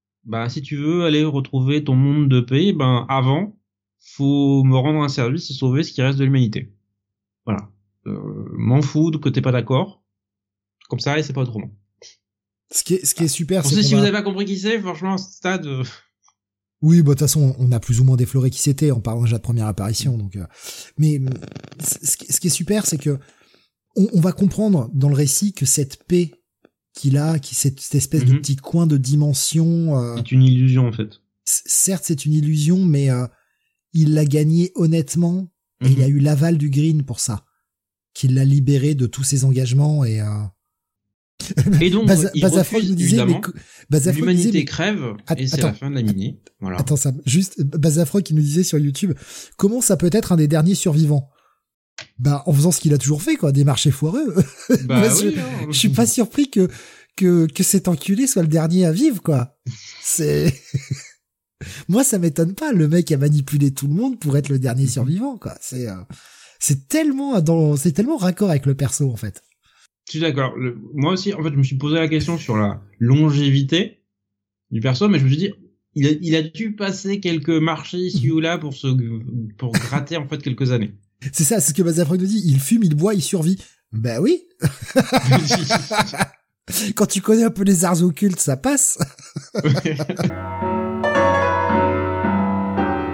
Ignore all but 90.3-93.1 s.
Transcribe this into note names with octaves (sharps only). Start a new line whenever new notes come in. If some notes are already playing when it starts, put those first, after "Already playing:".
Already playing: F#2 E3
A2 F#3
D5
F#2 E3 C#5
C#5
B4
F#2 D3 F#3
G2 E3
E2 D3 F#3 G4